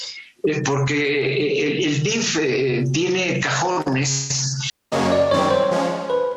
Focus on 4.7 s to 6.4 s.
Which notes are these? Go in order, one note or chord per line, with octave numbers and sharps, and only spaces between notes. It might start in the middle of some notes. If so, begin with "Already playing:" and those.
F#2 C#3 F#3 A#3 C#4 D#5
D5
F#2 D#3 G3 C4 C#5
C5
F3 G#3 C#4
B4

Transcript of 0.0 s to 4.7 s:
eh, porque el, DIF tiene cajones